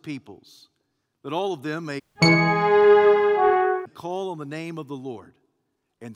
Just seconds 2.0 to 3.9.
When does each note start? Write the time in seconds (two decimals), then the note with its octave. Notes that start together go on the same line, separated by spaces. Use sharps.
2.22 E3 G#3 G#4 C#7
3.36 F#4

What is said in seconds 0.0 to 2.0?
peoples, that all of them may